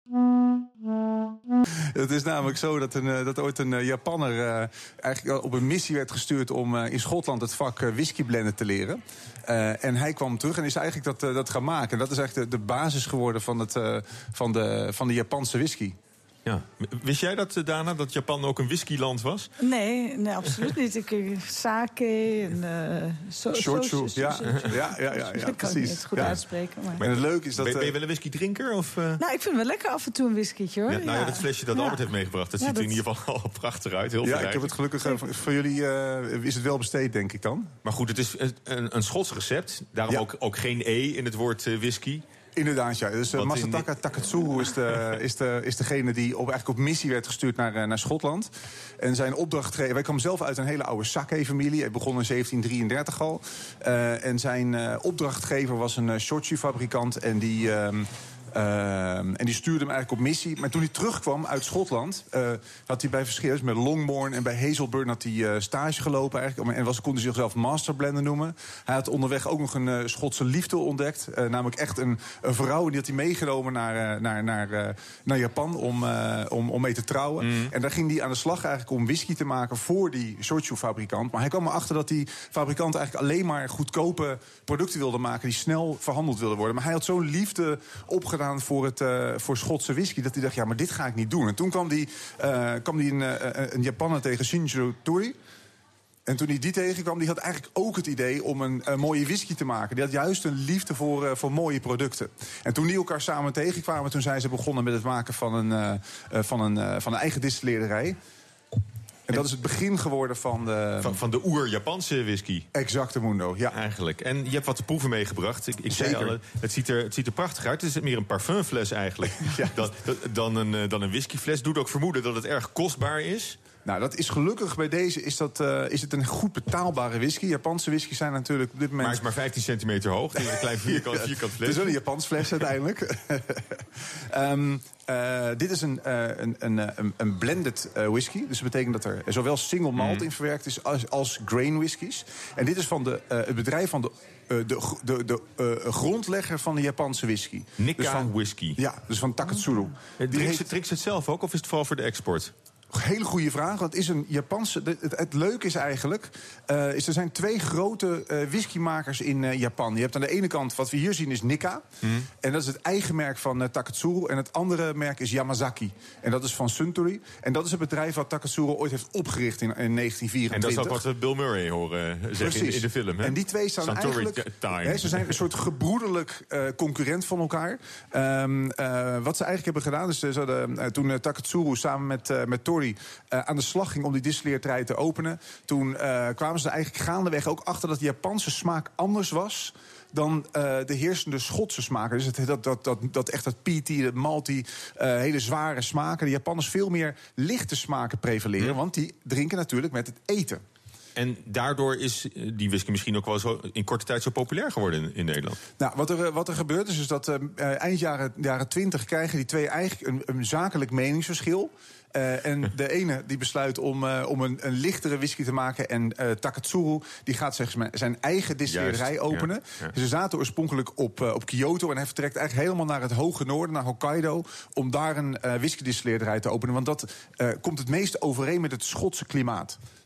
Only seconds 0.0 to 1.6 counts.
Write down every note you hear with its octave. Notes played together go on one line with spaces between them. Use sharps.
B3
A3
B3